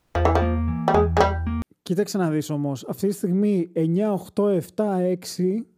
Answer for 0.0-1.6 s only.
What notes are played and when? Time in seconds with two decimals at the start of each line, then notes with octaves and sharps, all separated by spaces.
0.15 E2 F3
0.25 E3
0.35 F3
0.42 A#3
0.68 E3
0.88 G3
0.94 E2 G#3
1.17 G#3
1.20 E2 G3
1.47 A#3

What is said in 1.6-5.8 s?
Κοίταξε να δεις όμως. Αυτή τη στιγμή 9, 8, 7, 6.